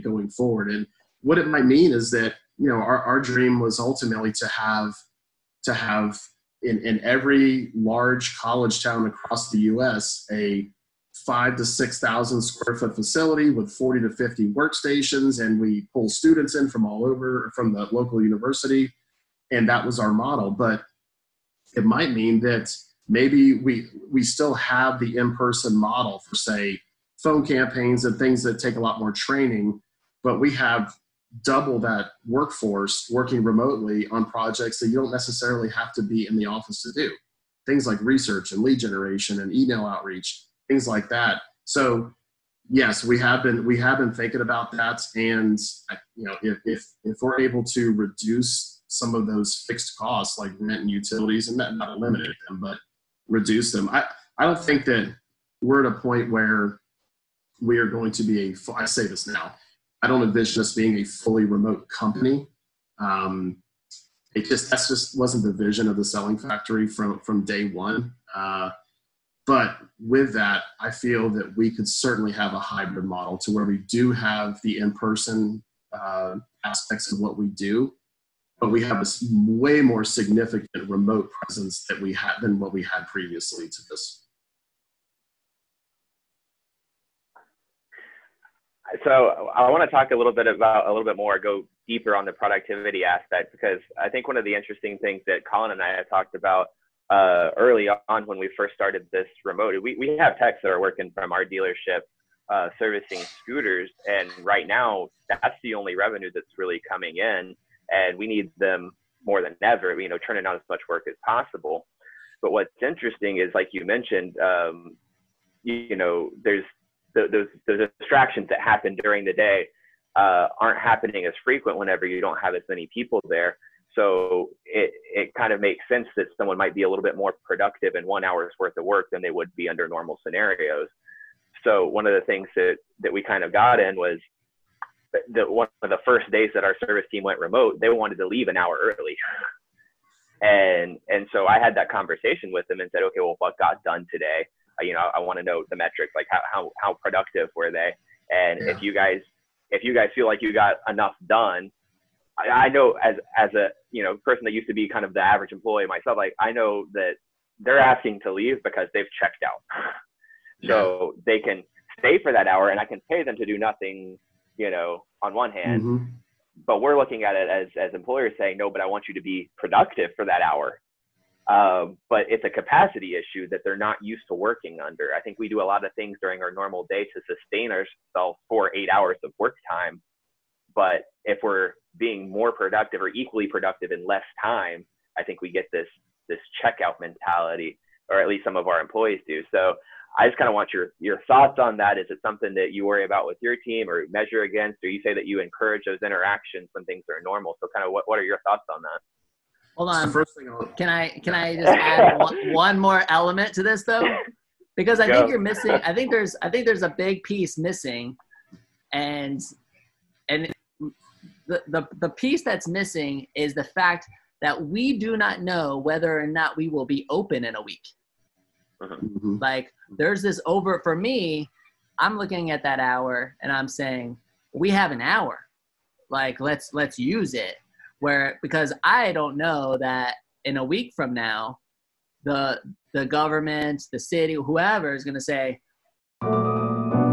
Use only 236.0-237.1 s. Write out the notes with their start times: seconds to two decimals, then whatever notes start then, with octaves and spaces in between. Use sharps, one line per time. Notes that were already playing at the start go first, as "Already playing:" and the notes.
236.21 A#2 F#3 A3 D6
236.33 D6
236.45 D#6
236.56 D#6
236.91 B2 F#3 B3 D4 D6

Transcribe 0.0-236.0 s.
going forward. And what it might mean is that you know our, our dream was ultimately to have to have in, in every large college town across the U.S. a five to six thousand square foot facility with 40 to 50 workstations, and we pull students in from all over from the local university, and that was our model. But it might mean that maybe we we still have the in-person model for say phone campaigns and things that take a lot more training, but we have double that workforce working remotely on projects that you don't necessarily have to be in the office to do. Things like research and lead generation and email outreach, things like that. So yes, we have been we have been thinking about that, and you know if if, if we're able to reduce some of those fixed costs like rent and utilities, and not, eliminate them, but reduce them. I I don't think that we're at a point where we are going to be a. I say this now I don't envision us being a fully remote company. Um, it just that's just wasn't the vision of the selling factory from from day one. Uh, but with that, I feel that we could certainly have a hybrid model to where we do have the in-person uh, aspects of what we do, but we have a way more significant remote presence that we had than what we had previously to this. so I want to talk a little bit about a little bit more, go deeper on the productivity aspect because I think one of the interesting things that Colin and I have talked about uh, early on when we first started this remote, we, we have techs that are working from our dealership uh, servicing scooters, and right now that's the only revenue that's really coming in, and we need them more than ever. You know, turning out as much work as possible. But what's interesting is, like you mentioned, um, you, you know, there's the, those, distractions that happen during the day uh, aren't happening as frequent whenever you don't have as many people there. So it, it kind of makes sense that someone might be a little bit more productive in one hour's worth of work than they would be under normal scenarios. So one of the things that, that we kind of got in was the one of the first days that our service team went remote, they wanted to leave an hour early. And and so I had that conversation with them and said, okay, well, what got done today? Uh, you know, I want to know the metrics, like how how how productive were they? And Yeah. if you guys if you guys feel like you got enough done, I, I know as as a you know person that used to be kind of the average employee myself, like I know that they're asking to leave because they've checked out, so they can stay for that hour, and I can pay them to do nothing, you know, on one hand, Mhm. but we're looking at it as as employers saying no but i want you to be productive for that hour. Um, but it's a capacity issue that they're not used to working under. I think we do a lot of things during our normal day to sustain ourselves for eight hours of work time. But if we're being more productive or equally productive in less time i think we get this this checkout mentality or at least some of our employees do. So I just kind of want your your thoughts on that. Is it something that you worry about with your team or measure against, or you say that you encourage those interactions when things are normal? So, kind of what, what are your thoughts on that? Hold on. first thing I'll, Can I can I just add one, one more element to this though? Because I Go. think you're missing. I think there's I think there's a big piece missing, and and the the the piece that's missing is the fact that we do not know whether or not we will be open in a week. Mhm. Like there's this over for me. I'm looking at that hour and I'm saying we have an hour. Like let's let's use it. Where because I don't know that in a week from now, the the government, the city, whoever is going to say,